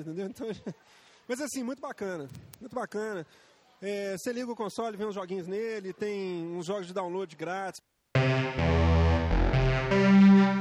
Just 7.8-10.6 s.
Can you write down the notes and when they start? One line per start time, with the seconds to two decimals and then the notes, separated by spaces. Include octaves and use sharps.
8.15 C3
8.58 E2
9.30 F1
9.53 C3
9.91 G3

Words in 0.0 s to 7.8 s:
entendeu? Então, mas assim, muito bacana, muito bacana. É, você liga o console, vem uns joguinhos nele, tem uns jogos de download grátis